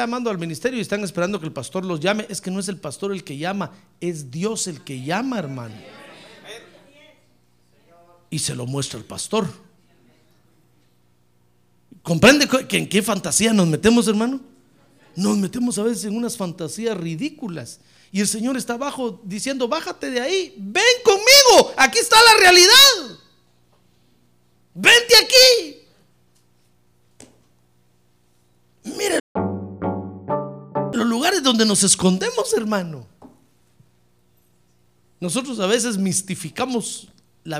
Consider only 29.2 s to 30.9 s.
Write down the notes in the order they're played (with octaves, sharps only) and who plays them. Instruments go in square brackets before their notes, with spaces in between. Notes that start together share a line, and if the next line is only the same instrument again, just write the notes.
[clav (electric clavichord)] G2 F#3 A3 C#4
G2 F#3 A3 C#4
C#3 G3 D4 A4 D5
C#3 G3 D4 A4 D5